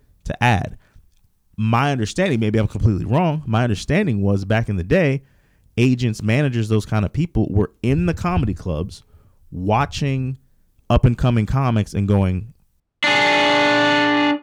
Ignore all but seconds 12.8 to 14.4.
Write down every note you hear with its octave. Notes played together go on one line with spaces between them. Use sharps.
D4 G#4